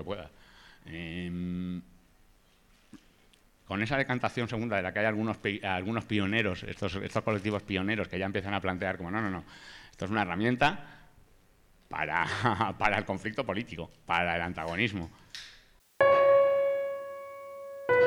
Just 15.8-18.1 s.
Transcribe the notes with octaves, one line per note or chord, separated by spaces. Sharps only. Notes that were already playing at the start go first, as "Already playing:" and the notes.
C#5
B4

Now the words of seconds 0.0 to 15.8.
que pueda. Em, con esa decantación segunda de la que hay algunos, algunos pioneros, estos, estos colectivos pioneros que ya empiezan a plantear como, no, no, no, esto es una herramienta para, para el conflicto político, para el antagonismo.